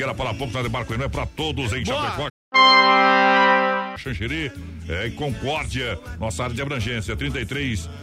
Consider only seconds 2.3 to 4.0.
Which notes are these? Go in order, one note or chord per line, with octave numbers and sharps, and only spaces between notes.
G3 C4 G4 C6
B5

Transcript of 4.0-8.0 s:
Xanxerê. É, em Concórdia, nossa área de abrangência, 33